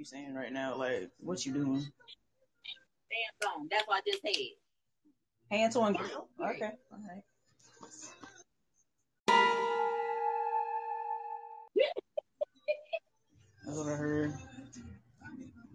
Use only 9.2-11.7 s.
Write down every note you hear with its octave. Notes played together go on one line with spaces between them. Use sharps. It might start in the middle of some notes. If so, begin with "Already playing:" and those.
A#4 G#5 A5 B5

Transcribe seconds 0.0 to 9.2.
saying right now. Like, what you doing? Damn phone. That's what I just said. Hands on grill? Okay. All right.